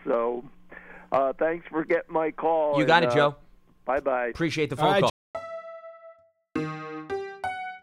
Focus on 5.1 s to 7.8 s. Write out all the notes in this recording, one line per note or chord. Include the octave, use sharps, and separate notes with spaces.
E5
D#3
G4
F#5